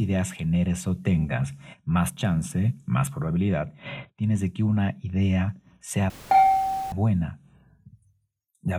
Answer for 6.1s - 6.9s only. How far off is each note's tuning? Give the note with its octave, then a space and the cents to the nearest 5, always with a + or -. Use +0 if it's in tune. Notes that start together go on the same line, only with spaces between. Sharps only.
G5 -30